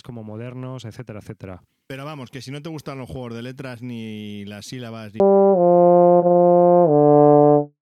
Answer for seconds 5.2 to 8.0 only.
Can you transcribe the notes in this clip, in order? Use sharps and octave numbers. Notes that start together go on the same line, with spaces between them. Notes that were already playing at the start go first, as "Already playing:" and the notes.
Already playing: G3
F3
F3
D3